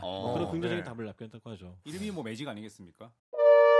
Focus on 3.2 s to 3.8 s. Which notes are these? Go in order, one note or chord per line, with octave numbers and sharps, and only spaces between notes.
A#4 D5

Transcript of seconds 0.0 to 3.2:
어, 그런 긍정적인 네. 답을 남겼다고 하죠. 이름이 뭐 매직 아니겠습니까?